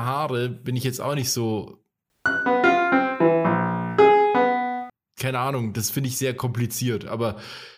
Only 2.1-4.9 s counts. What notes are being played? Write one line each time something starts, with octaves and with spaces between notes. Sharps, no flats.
F#6
B3
F4
C4
E3
A#1
G#4
B3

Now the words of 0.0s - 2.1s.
Haare bin ich jetzt auch nicht so,